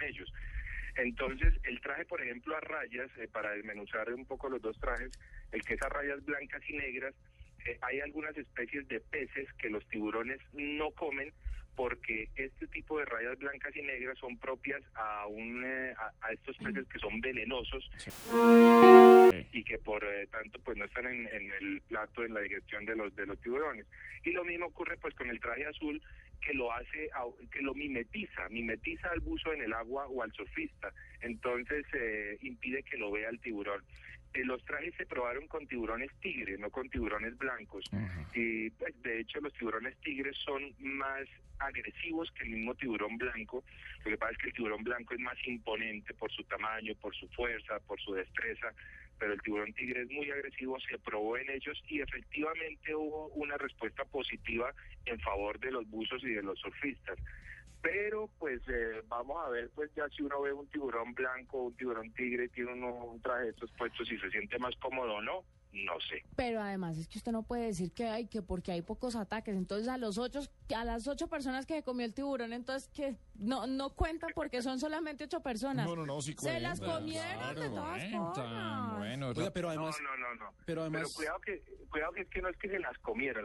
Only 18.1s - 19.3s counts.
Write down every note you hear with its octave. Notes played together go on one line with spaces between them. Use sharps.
A#3 F4
F#4